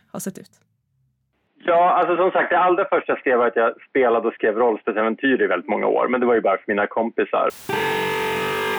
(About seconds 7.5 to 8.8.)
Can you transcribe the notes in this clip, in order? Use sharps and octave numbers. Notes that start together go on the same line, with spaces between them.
G4 A4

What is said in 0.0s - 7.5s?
har sett ut. Ja, alltså som sagt, det allra första jag skrev var att jag spelade och skrev rollspelsäventyr i väldigt många år, men det var ju bara för mina kompisar.